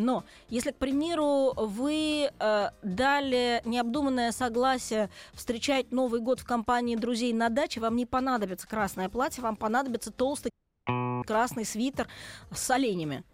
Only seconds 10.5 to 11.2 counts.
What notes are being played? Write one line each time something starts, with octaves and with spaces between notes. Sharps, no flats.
B2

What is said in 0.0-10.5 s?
Но если, к примеру, вы э, дали необдуманное согласие встречать Новый год в компании друзей на даче, вам не понадобится красное платье, вам понадобится толстый